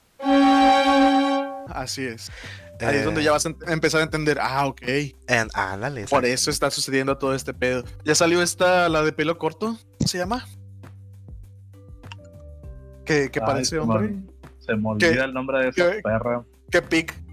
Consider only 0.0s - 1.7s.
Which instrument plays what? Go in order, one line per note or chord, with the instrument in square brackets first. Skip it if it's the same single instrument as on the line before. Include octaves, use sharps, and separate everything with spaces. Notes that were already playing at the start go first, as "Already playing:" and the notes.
[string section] C#4 G5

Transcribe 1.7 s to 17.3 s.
Así es. Ahí es donde eh, ya vas a empezar a entender, ah, ok. And, ándale, Por eso está sucediendo todo este pedo. Ya salió esta, la de pelo corto, ¿cómo se llama? Que, parece hombre. Se me olvida el nombre de esa perra. Que Pic